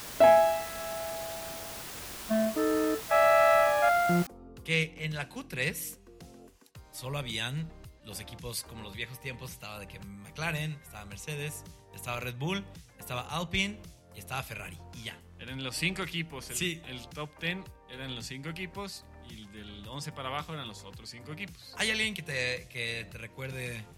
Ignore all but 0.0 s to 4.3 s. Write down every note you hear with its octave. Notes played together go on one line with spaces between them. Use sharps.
E5 G#5
A3
D#4 A4
D5 E5 G#5
F5
F3